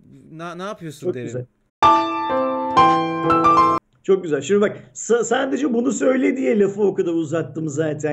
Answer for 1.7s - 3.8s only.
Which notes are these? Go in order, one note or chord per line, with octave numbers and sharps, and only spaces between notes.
E4 A5 D6
C4
E3 G5 C6
E3
E6
D6
C6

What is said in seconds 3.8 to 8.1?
Çok güzel. Şimdi bak sadece bunu söyle diye lafı o kadar uzattım zaten.